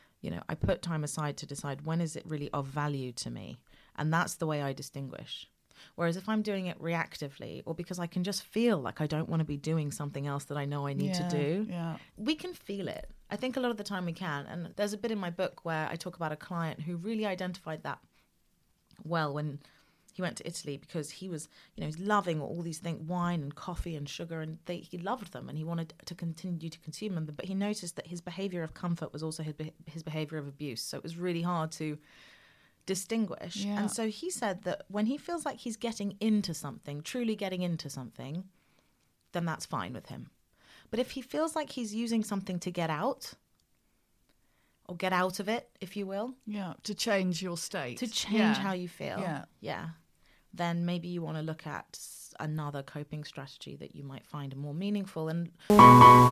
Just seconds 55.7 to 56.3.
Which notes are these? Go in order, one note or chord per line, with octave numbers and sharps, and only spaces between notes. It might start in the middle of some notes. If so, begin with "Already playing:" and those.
Already playing: G#3
B2 B5 C#6
B2 B5 C#6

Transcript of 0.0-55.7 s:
You know, I put time aside to decide when is it really of value to me. And that's the way I distinguish. Whereas if I'm doing it reactively or because I can just feel like I don't want to be doing something else that I know I need Yeah, to do, yeah. we can feel it. I think a lot of the time we can. And there's a bit in my book where I talk about a client who really identified that well when he went to Italy because he was, you know, he's loving all these things, wine and coffee and sugar, and they, he loved them and he wanted to continue to consume them. But he noticed that his behavior of comfort was also his, his behavior of abuse. So it was really hard to distinguish. Yeah. And so he said that when he feels like he's getting into something, truly getting into something, then that's fine with him. But if he feels like he's using something to get out, or get out of it, if you will, Yeah, to change your state. to change Yeah. how you feel. Yeah. Yeah. then maybe you want to look at another coping strategy that you might find more meaningful and